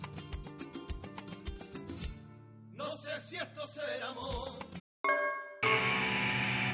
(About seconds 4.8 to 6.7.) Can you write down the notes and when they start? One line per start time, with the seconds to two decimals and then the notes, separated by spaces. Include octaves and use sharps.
5.04 G4 D5
5.63 C2 B2 G4 A4